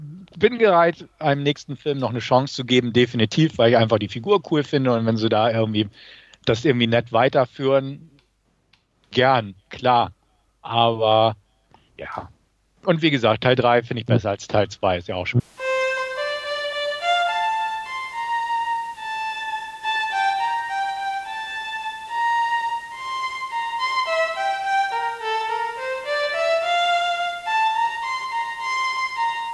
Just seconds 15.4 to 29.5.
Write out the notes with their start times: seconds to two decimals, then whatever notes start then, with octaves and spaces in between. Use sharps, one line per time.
15.60 C5
16.17 D5
16.45 D5
16.73 D5
17.02 F5
17.29 A5
17.86 C6
18.14 A#5
18.99 A5
19.84 A5
20.12 G5
20.41 A#5
20.70 G5
20.97 G5
21.26 A5
22.10 A#5
22.95 C6
23.51 A#5
23.80 C6
24.08 E5
24.37 G5
24.65 G5
24.93 A#4
25.21 A4
25.50 A#4
25.78 C5
26.06 D5
26.34 E5
26.63 F5
27.47 A5
27.75 A#5
28.04 C6
28.32 A#5
28.61 C6
29.17 A#5